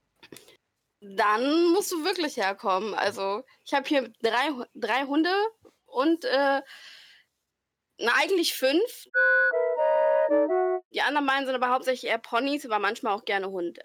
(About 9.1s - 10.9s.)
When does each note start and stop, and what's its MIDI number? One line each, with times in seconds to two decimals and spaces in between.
9.14 9.50 72
9.14 9.50 90
9.14 9.50 92
9.52 9.76 70
9.52 9.76 71
9.52 9.76 76
9.76 10.27 71
9.76 10.27 73
9.76 10.27 75
9.76 10.27 82
10.30 10.45 63
10.30 10.45 69
10.30 10.45 74
10.49 10.75 66
10.49 10.75 76
10.49 10.75 78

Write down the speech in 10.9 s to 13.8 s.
Die anderen beiden sind aber hauptsächlich eher Ponys, aber manchmal auch gerne Hund.